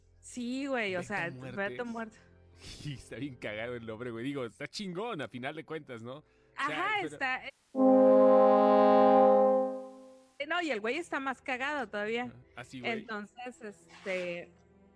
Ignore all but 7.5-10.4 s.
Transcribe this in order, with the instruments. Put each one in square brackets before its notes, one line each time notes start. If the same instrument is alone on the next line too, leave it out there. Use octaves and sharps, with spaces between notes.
[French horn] G#3 [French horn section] C4